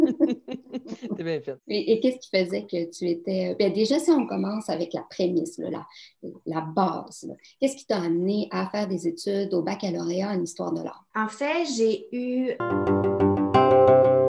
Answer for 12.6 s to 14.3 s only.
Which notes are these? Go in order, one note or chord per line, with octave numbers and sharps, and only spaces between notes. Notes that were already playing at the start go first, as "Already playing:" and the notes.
Already playing: A#2 G3 F4
G2
G2
G2
G2
G2
C3 C4
C3
C3
C3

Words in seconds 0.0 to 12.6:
bien fait. Et, qu'est-ce qui faisait que tu étais. Bien, déjà, si on commence avec la prémisse, la, la, base, qu'est-ce qui t'a amené à faire des études au baccalauréat en histoire de l'art? En fait, j'ai eu.